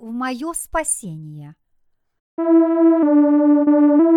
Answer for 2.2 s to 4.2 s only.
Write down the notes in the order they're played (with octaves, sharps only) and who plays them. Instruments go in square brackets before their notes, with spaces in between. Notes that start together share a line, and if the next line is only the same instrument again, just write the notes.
[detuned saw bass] E4
D4
D4
E4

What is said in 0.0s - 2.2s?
в мое спасение.